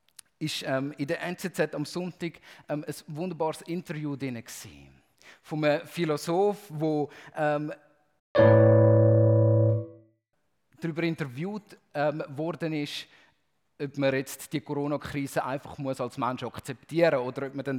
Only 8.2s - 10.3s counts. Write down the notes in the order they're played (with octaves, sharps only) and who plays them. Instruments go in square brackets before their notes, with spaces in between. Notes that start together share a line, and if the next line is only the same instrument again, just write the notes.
[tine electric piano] A2 E4 B4 C#5 D5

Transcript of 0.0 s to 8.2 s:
ist ähm, in der NZZ am Sonntag ähm, ein wunderbares Interview drin von einem Philosoph, der ähm,